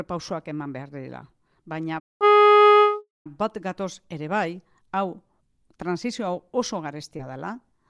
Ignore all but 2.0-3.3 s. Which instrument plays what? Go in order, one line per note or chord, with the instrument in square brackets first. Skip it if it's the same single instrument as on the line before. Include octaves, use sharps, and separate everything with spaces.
[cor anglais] G#4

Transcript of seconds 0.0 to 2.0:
pausoak eman behar dela. Baina